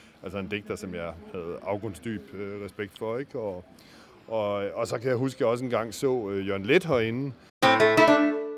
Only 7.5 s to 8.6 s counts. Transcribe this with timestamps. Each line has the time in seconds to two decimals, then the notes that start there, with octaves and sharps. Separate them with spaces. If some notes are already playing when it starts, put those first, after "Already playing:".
7.62 A2 C4
7.80 A3
7.97 A3 E4
8.08 D4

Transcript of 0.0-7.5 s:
altså en digter, som jeg havde afgrundsdyb øh, respekt for, ikke? Og, og, og så kan jeg huske, at jeg også engang så øh, Jørgen Let herinde,